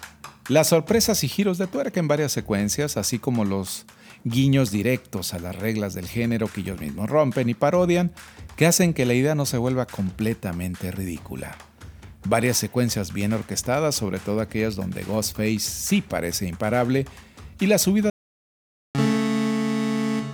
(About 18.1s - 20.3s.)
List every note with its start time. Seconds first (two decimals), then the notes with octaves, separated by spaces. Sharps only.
18.95 C#3 A3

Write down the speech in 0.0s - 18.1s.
las sorpresas y giros de tuerca en varias secuencias, así como los guiños directos a las reglas del género que ellos mismos rompen y parodian, que hacen que la idea no se vuelva completamente ridícula. Varias secuencias bien orquestadas, sobre todo aquellas donde Ghostface sí parece imparable, y la subida